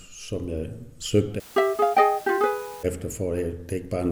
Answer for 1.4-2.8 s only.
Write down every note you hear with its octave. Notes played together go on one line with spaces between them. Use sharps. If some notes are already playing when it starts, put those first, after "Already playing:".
G4 E5
G#4 F5
G#4 D#5 G5
F4 G4
G#4 B4